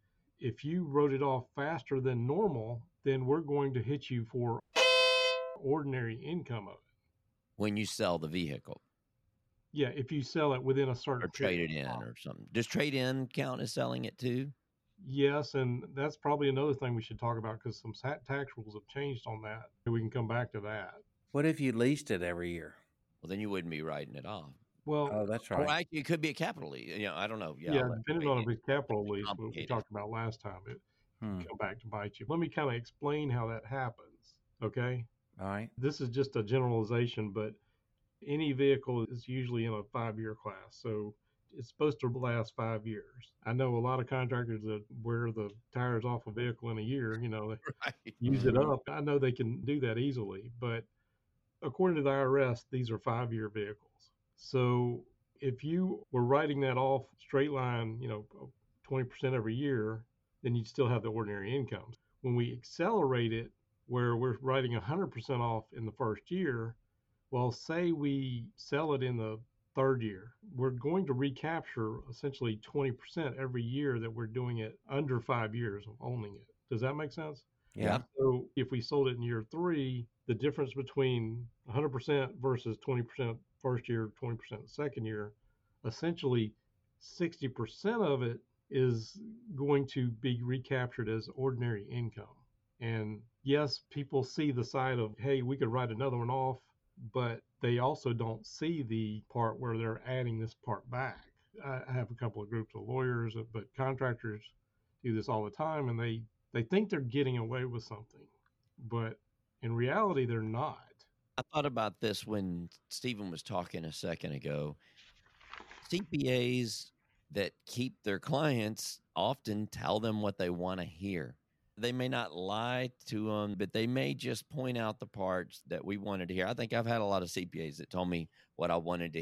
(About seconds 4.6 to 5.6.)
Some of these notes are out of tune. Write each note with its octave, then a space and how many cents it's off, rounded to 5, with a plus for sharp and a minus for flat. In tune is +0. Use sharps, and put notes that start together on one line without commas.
C5 -35 E5 +0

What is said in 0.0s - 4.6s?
if you wrote it off faster than normal, then we're going to hit you for